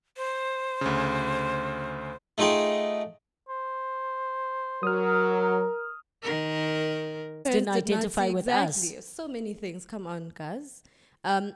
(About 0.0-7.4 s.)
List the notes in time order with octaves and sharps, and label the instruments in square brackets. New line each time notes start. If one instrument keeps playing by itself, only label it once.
[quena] C5
[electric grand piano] D2 C#3
[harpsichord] A3 D#4 F4 G#4 G5
[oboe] C5
[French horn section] F#3 [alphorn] A#4 [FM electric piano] D#6 F6
[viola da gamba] D#3 A#4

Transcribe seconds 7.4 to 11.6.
Our didn't parents did not identify see with exactly. us. So many things. Come on, guys. Um,